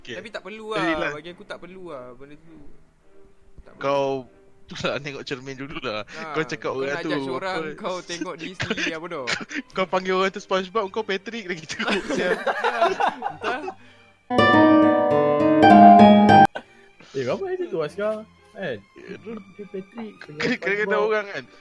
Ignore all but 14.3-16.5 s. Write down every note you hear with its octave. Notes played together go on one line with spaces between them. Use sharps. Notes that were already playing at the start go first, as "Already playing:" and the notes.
Already playing: B3
D5
D#4
B3
D3
D#4
G5
G#3 F5
G#3 G#5
D#3 G5